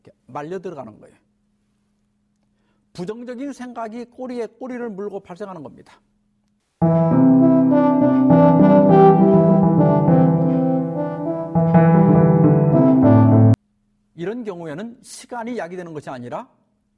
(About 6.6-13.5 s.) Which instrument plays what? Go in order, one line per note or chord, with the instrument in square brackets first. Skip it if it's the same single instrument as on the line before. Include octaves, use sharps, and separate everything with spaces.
[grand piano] E3 [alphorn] E4
[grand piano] C3
[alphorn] E4
D4
[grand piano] C3 [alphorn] D4
[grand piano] E3 [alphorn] D4
[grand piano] G3 [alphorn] D4
[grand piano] E3 [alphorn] G4
[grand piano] G3 [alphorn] E4
[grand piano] E3
G3
E3
[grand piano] D3 [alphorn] D4
[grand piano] E3 [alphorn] C4
[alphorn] C4
D4
E4
[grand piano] E3 [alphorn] E4
[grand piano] E3
G3
D3
E3
D3
[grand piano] C3 [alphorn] E4
[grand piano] A2 [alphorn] D4
[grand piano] A2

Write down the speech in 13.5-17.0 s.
이런 경우에는 시간이 약이 되는 것이 아니라